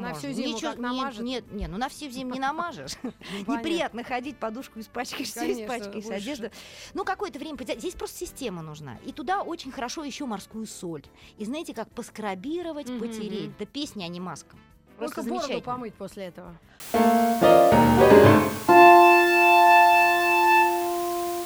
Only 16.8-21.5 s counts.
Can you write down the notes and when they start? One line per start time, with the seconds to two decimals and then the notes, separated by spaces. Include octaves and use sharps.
16.94 A3 A#3
17.41 F3 C#4 F4 A#4 D5 D#5
17.71 E1 D#2 A#5
17.97 F#4 G4 B4 C#5 D#5
18.10 F#2 G#3 D4 G#4
18.23 G#2 C#3 A3 C6
18.69 F4 A5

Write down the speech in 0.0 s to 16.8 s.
на всю зиму Ничего, как намажет. Нет, нет, не, ну на всю зиму не намажешь. понятно. Неприятно ходить, подушку испачкаешь, все испачкаешь, одежду. Ну, какое-то время. Здесь просто система нужна. И туда очень хорошо еще морскую соль. И знаете, как поскрабировать, потереть. Да песня, а не маска. Просто Только бороду помыть после этого.